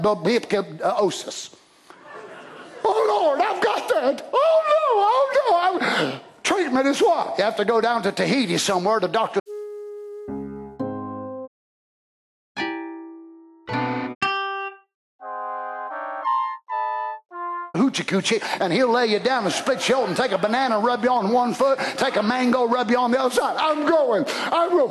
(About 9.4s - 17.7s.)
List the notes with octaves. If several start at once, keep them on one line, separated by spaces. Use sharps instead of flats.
G#4
C#2
G#2 C4
E4 G4 D5 G#5 A#5
B2 A3 C4 D4 B4
G4
C4 G#4 C5 D#5 F#5 G5
D4 D#4 C#5 E5 G5
A5 A#5 C6
A4 D#5 A5 B5
F4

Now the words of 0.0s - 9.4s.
osis. Oh Lord, I've got that. Oh no, oh no. I'm, treatment is what? You have to go down to Tahiti somewhere to Dr.